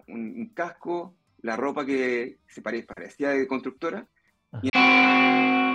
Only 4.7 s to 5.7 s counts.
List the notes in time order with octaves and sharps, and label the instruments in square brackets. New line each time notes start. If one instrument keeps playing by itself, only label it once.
[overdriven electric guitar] C4 F#4